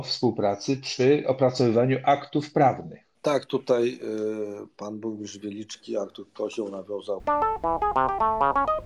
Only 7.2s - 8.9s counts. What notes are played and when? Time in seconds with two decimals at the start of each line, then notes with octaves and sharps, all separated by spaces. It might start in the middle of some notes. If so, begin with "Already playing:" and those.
7.27 D4
7.42 A4
7.64 E3
7.82 G#4
7.96 C3
8.09 G4
8.20 A3
8.41 C#3
8.56 C#4
8.68 D#5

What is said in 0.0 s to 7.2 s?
współpracy przy opracowywaniu aktów prawnych. Tak, tutaj y, pan burmistrz Wielicki, Artur Kozioł nawiązał